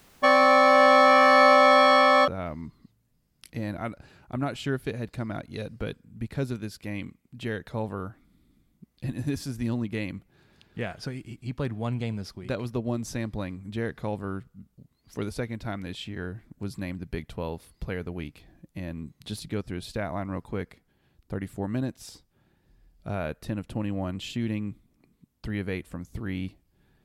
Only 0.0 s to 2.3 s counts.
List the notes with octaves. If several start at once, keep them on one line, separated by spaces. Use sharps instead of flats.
C4 D5 C#6